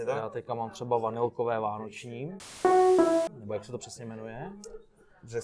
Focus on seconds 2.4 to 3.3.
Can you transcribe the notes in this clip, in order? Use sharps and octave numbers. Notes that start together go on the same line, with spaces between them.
F#4
E4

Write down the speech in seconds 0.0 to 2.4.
tak. já teďka mám třeba vanilkové vánoční,